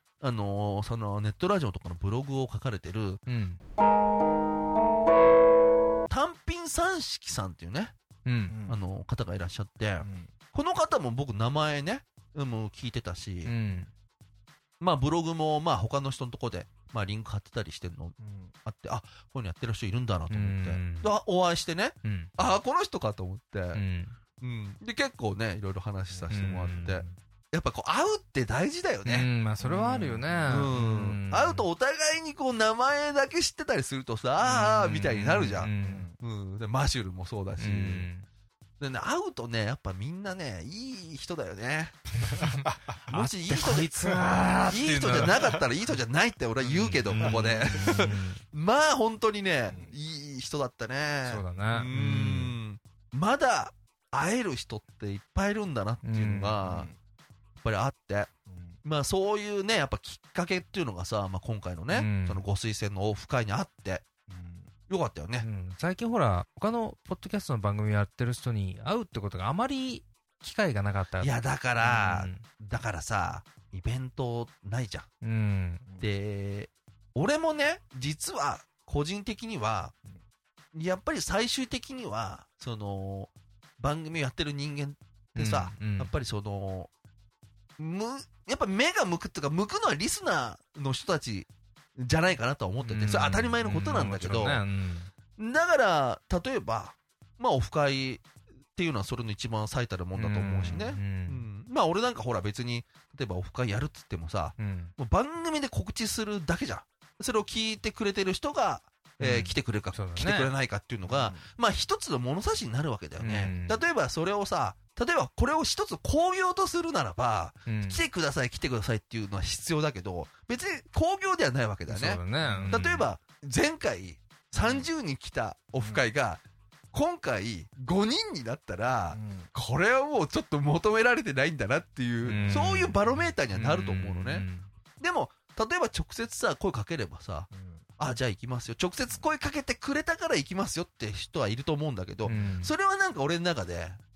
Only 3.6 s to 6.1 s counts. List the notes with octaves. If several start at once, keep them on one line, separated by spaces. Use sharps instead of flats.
G#3 A#4
D#3
A3
E4 B4 C#5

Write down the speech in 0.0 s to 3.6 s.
あのーそのネットラジオとかのブログを書かれてる、うん。